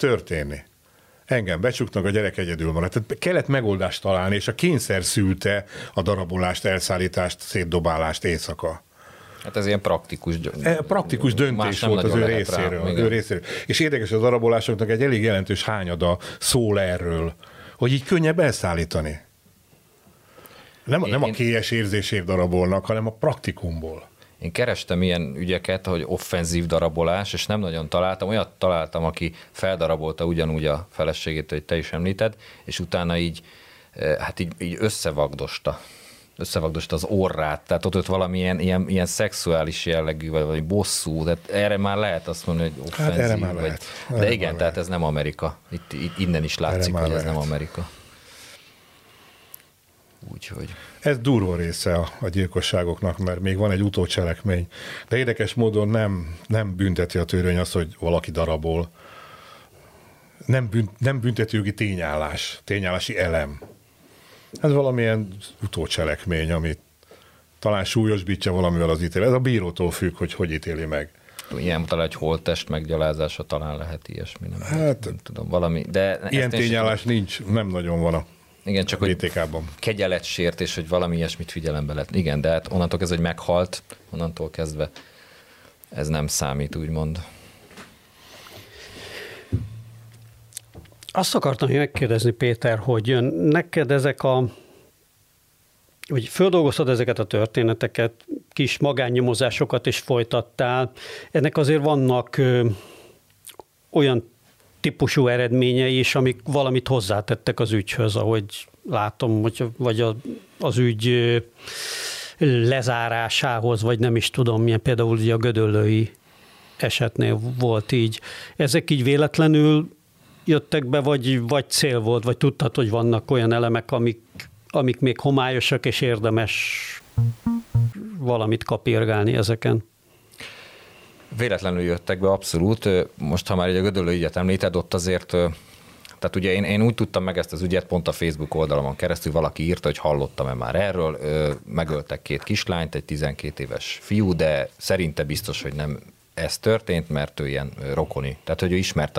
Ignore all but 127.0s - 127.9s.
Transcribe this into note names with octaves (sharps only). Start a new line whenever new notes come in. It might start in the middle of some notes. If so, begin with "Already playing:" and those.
A#2
A#3
A#2